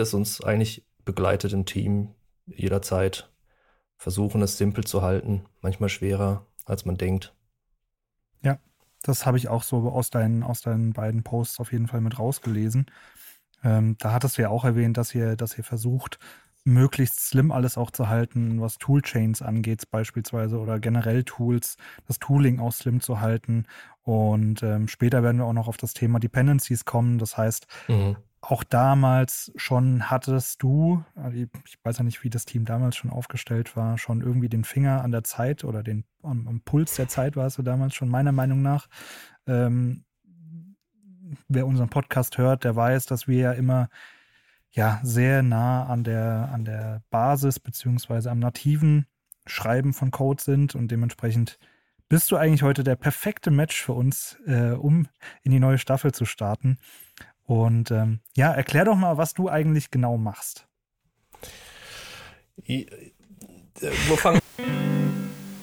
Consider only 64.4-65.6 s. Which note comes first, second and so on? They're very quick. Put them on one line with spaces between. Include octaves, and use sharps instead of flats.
B3 C4 D3 G3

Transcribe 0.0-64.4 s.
das uns eigentlich begleitet im Team jederzeit. Versuchen es simpel zu halten, manchmal schwerer, als man denkt. Ja, das habe ich auch so aus deinen, aus deinen beiden Posts auf jeden Fall mit rausgelesen. Ähm, da hattest du ja auch erwähnt, dass ihr, dass ihr versucht, möglichst slim alles auch zu halten, was Toolchains angeht beispielsweise oder generell Tools, das Tooling auch slim zu halten. Und ähm, später werden wir auch noch auf das Thema Dependencies kommen. Das heißt, mhm. auch damals schon hattest du, also ich weiß ja nicht, wie das Team damals schon aufgestellt war, schon irgendwie den Finger an der Zeit oder den am, am Puls der Zeit warst du damals schon, meiner Meinung nach. Ähm, wer unseren Podcast hört, der weiß, dass wir ja immer ja sehr nah an der, an der Basis beziehungsweise am nativen Schreiben von Code sind und dementsprechend bist du eigentlich heute der perfekte Match für uns, äh, um in die neue Staffel zu starten. Und ähm, ja, erklär doch mal, was du eigentlich genau machst. Äh, wo fange